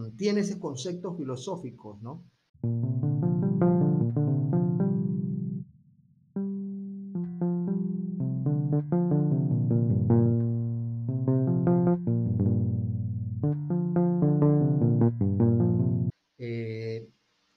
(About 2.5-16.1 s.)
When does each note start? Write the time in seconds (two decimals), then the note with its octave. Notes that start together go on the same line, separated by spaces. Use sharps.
2.64 A#2
2.83 C3
3.03 D3
3.23 F3
3.43 G3
3.61 F3
3.81 D3
4.01 A#2
4.17 D3
4.27 C3
4.53 F3
4.80 G3
6.37 G3
7.15 F3
7.42 F3
7.67 G3
8.20 C3
8.46 D3
8.72 D3
8.92 F3
9.11 D3
9.31 C3
9.51 A#2
9.70 A#2
9.90 G2
10.10 A#2
11.08 C3
11.28 C3
11.47 F3
11.67 F3
11.87 F3
12.07 A#2
12.26 G2
12.40 G2
12.45 A#2
13.43 D3
13.70 F3
13.96 F3
14.22 D3
14.42 D3
14.61 C3
14.81 A#2
15.01 A#2
15.21 G2
15.40 A#2
15.60 F3
15.79 C3